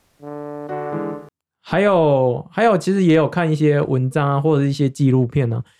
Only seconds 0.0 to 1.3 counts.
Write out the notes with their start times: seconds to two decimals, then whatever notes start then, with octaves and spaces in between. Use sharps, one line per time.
0.22 D3
0.69 D3 D4 F#4
0.92 E3 G#3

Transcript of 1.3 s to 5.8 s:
还有还有，其实也有看一些文章啊，或者是一些纪录片呢、啊，